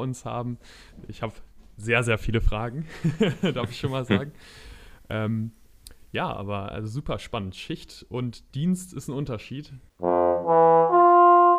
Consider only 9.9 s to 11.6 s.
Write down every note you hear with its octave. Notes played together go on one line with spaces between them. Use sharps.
F2
E3
F4